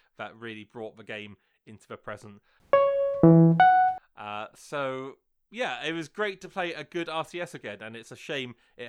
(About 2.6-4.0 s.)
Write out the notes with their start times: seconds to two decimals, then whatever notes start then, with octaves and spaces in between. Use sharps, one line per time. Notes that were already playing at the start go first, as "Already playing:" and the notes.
2.73 C#5
3.23 E3
3.60 F#5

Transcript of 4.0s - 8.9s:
Uh, so yeah, it was great to play a good RTS again, and it's a shame it